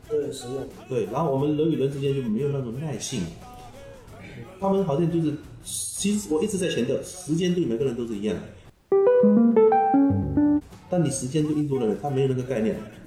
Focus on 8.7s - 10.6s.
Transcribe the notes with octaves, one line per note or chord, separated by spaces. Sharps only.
G4
B4
G#3
A#3
A4
G5
C#4
G2
D2
D4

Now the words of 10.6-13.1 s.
但你时间对印度的人，他没有那个概念。